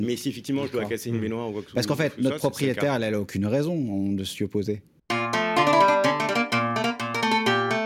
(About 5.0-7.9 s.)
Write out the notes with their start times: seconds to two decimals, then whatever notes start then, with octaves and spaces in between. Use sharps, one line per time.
5.10 A#2 F4
5.33 F3 A3
5.56 D3 F4
5.67 D4
5.73 E4
5.80 G3
5.88 D4
6.04 D3 C#4
6.20 A3
6.29 G3
6.35 A#3
6.52 A#2 A#3
6.76 A3
6.84 A#3
6.99 A#2
7.14 A#4
7.23 A3
7.31 A4
7.46 A#2 G4
7.71 A3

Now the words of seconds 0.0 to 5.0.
Mais si effectivement je dois casser une baignoire ou quoi que ce Parce qu'en fait, notre propriétaire, elle, elle a aucune raison on, de s'y opposer.